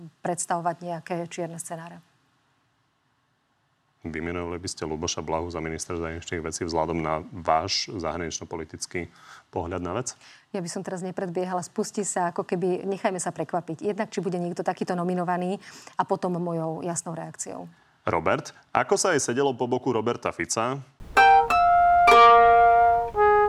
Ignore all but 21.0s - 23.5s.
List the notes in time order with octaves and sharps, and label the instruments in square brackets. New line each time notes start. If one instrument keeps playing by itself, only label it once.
[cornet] A#4 [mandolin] G5 E6
[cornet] F5 [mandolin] E6
[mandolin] A#4 D6
[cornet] G#4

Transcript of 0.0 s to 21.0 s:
predstavovať nejaké čierne scenáre. Vymenovali by ste Luboša Blahu za ministra zahraničných vecí vzhľadom na váš zahranično-politický pohľad na vec? Ja by som teraz nepredbiehala. Spustí sa, ako keby, nechajme sa prekvapiť. Jednak, či bude niekto takýto nominovaný a potom mojou jasnou reakciou. Robert, ako sa aj sedelo po boku Roberta Fica?